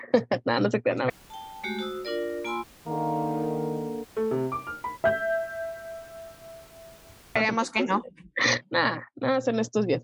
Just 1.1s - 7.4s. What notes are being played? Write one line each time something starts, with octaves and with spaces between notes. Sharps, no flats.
G5 A5
G#3 A3 F#4 G4
F#4 C5 D#6 E6
D4 F4 A#4 D5
A#3 F4 G#5 B5 C6 E6
D3 D#3 A#3
A3
C3
D6
F6
B5
E5 G6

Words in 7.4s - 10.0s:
Esperemos que no. Nada, nada en estos días.